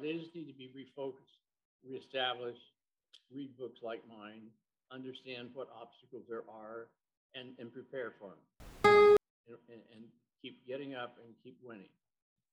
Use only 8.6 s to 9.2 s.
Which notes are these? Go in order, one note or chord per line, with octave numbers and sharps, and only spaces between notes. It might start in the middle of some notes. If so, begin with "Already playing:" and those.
G#4